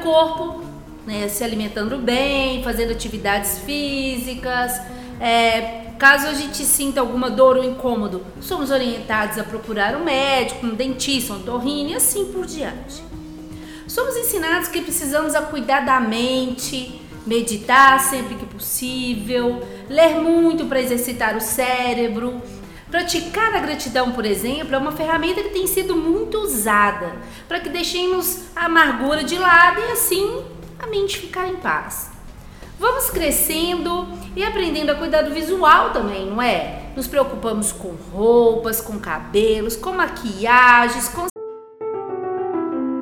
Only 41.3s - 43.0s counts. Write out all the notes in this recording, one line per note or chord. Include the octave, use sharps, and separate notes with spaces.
A4
A4
G4
F#4
F#4
G4
E4
C4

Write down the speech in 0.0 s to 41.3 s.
corpo, né, se alimentando bem, fazendo atividades físicas. É, caso a gente sinta alguma dor ou incômodo, somos orientados a procurar um médico, um dentista, um torrino e assim por diante. Somos ensinados que precisamos a cuidar da mente, meditar sempre que possível, ler muito para exercitar o cérebro, Praticar a gratidão, por exemplo, é uma ferramenta que tem sido muito usada para que deixemos a amargura de lado e assim a mente ficar em paz. Vamos crescendo e aprendendo a cuidar do visual também, não é? Nos preocupamos com roupas, com cabelos, com maquiagens, com